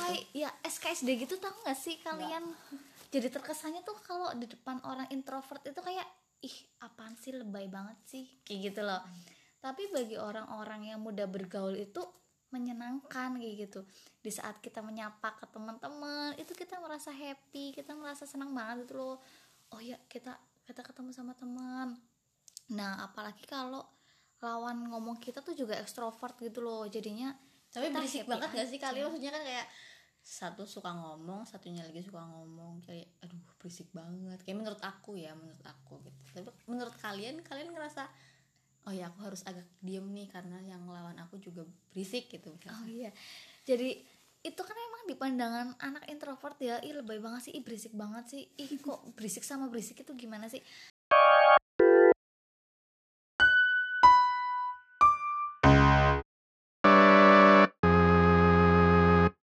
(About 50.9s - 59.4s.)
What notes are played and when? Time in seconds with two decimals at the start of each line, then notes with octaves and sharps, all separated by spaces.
51.11 D5 D#5 F5 G5 G#5 C#6
51.79 F4 G4 A4 B4
53.40 F#6
54.03 B5
55.01 D6
55.63 C#2
56.84 G3 D4 B4 C#5 D5 E5
57.83 F2 G#4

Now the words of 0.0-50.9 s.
Hai, ya SKSD gitu tau gak sih kalian? Nggak. Jadi terkesannya tuh kalau di depan orang introvert itu kayak ih apaan sih lebay banget sih kayak gitu loh. Hmm. Tapi bagi orang-orang yang mudah bergaul itu menyenangkan kayak gitu. Di saat kita menyapa ke teman-teman itu kita merasa happy kita merasa senang banget gitu loh. Oh ya kita kita ketemu sama teman. Nah apalagi kalau lawan ngomong kita tuh juga ekstrovert gitu loh. Jadinya tapi berisik banget gak sih kali maksudnya kan kayak satu suka ngomong satunya lagi suka ngomong. Kayak aduh berisik banget. Kayak menurut aku ya menurut aku gitu. Tapi menurut kalian kalian ngerasa oh ya aku harus agak diem nih karena yang lawan aku juga berisik gitu. Oh iya. Jadi itu kan emang di pandangan anak introvert ya. Ih lebay banget sih. Ih berisik banget sih. Ih kok berisik sama berisik itu gimana sih?